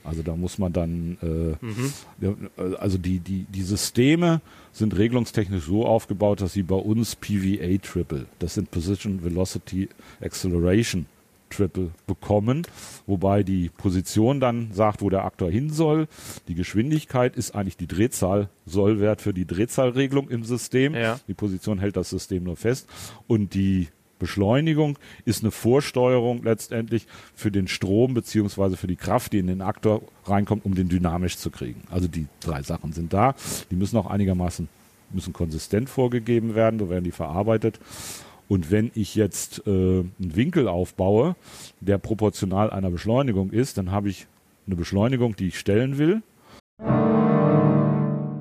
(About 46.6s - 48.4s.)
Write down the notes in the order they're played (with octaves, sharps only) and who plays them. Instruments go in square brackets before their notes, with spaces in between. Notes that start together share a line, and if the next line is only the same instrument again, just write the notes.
[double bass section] A2 D3 D#3 G3 A3